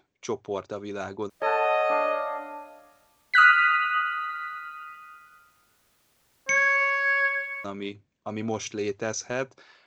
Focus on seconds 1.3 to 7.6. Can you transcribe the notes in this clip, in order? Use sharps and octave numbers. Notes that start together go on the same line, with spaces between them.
A4 C#5 D#5 F#5 A5
D4 F5
D#6 F6 F#6 B6
C#5 C#7